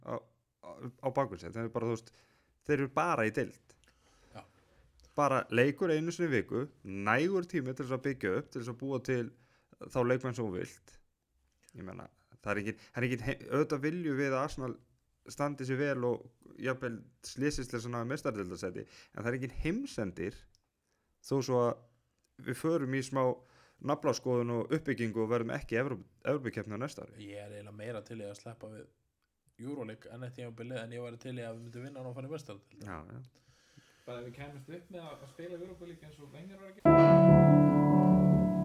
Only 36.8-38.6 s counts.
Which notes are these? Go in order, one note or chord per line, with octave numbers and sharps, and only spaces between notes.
D2 E4
F#3
D2
D3
D3
F#3
D2
D2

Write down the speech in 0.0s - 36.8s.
á, á, á sér þeir eru bara, þú veist, þeir eru bara í deild Já. bara leikur einu sinni viku nægur tími til þess að byggja upp til þess að búa til þá leikmenn þú vilt. Ég meina, það er engin, það er he- auðvitað vilju við að Arsenal standi sér vel og jafnvel slýsislega svona mestardildasæti en það er engin heimsendir þó svo að við förum í smá naflaskoðun og uppbyggingu og verðum ekki Evrópukeppni á næsta ári. Ég er eiginlega meira til í að sleppa við Euroleague enn eitt tímabilið en ég væri til í að við myndum vinna hann og fann í mestardil já, já. Bara ef við kæmumst upp með að, spila Europa League eins og Wenger var að